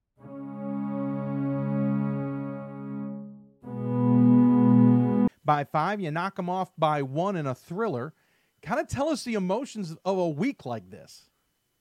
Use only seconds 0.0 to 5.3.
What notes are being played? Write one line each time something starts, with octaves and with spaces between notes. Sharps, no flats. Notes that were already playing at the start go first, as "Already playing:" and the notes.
C#3 G#3 C#4
B2 G#3 B3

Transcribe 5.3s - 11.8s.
by five. You knock them off by one in a thriller. Kind of tell us the emotions of a week like this.